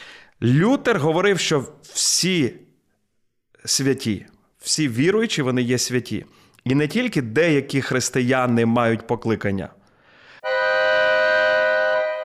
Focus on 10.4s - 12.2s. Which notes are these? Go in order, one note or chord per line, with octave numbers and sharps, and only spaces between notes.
C5 D#5 G5 B5 F#6